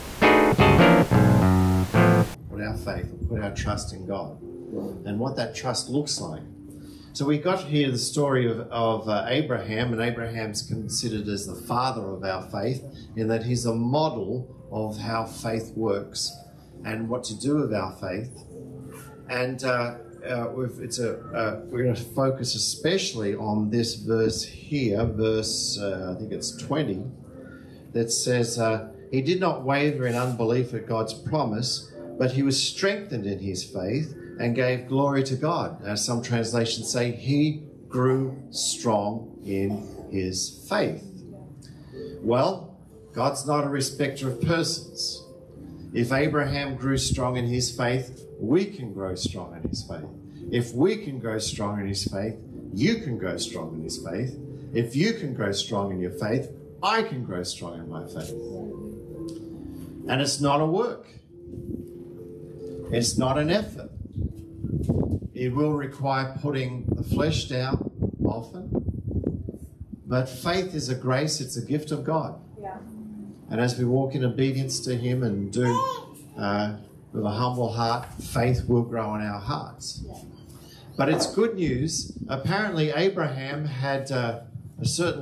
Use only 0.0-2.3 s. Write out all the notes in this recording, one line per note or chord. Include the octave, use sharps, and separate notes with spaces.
A3 D4 D#4 F#4 G#4 B4
G1 C#2 F#4 G#4 D#5 A5
E3 F3 A#3 C#4 D4 A#4
B1 G#2
F#2
A2 E3 F3 B3